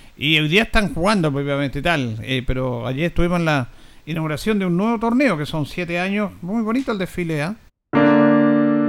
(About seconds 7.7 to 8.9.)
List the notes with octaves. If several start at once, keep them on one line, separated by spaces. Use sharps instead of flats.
D3 A#3 D4